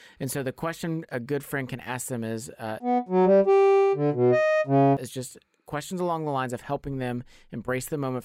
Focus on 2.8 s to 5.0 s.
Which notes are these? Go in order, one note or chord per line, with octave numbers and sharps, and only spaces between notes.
B3
F#3
G3
G4
D3
B2
D#5
C#3